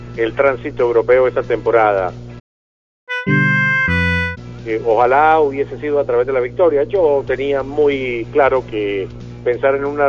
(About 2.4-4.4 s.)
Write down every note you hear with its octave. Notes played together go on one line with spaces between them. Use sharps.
B4
B2 D3 G3 C5
F2 B4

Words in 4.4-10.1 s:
Eh, ojalá hubiese sido a través de la victoria. Yo tenía muy claro que pensar en una